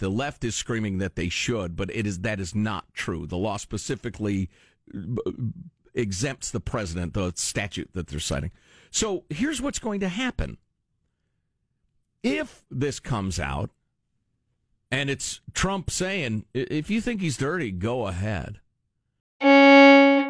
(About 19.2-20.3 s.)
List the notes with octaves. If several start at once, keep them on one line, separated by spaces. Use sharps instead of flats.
C#4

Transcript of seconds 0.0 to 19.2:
The left is screaming that they should, but it is that is not true. The law specifically exempts the president, the statute that they're citing. So here's what's going to happen. If this comes out and it's Trump saying, if you think he's dirty, go ahead.